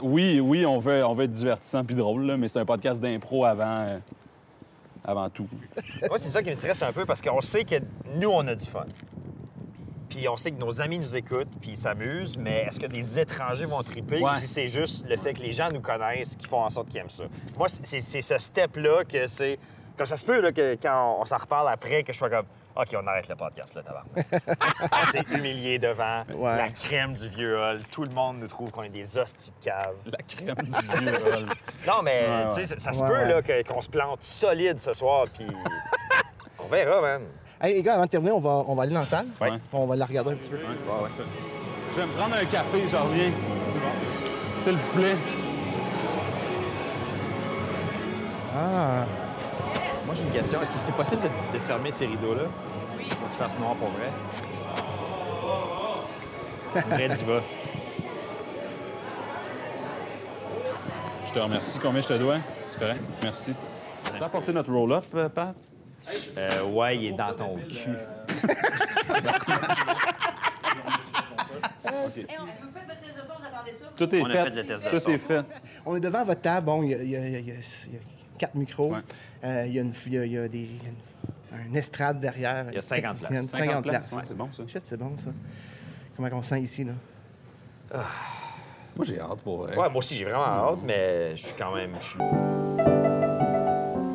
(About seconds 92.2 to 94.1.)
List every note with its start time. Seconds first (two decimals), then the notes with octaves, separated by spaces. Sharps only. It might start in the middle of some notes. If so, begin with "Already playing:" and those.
Already playing: D3 G3 B3 D4 F#5 G5
92.31 D3 G3 B3 D4
92.78 E5
92.86 D3 G3 B3 D4 D5
93.04 E5
93.22 E5
93.40 D3 G3 B3 D4 F#5
93.54 E5
93.67 F#5
93.94 F#3 C4